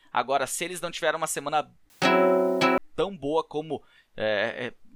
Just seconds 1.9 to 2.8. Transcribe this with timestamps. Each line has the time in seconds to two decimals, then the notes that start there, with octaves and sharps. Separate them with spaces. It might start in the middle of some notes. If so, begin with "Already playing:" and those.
2.02 F#3 C4 E4
2.61 F#3 C4 E4